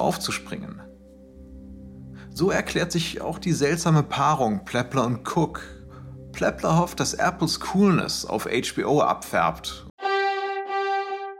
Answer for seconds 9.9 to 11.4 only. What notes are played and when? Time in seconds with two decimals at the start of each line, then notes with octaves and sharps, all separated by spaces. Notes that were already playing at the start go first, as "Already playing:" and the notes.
10.03 G4
10.68 G4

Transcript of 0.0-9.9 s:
aufzuspringen. So erklärt sich auch die seltsame Paarung Pleppler und Cook. Pleppler hofft, dass Apples Coolness auf HBO abfärbt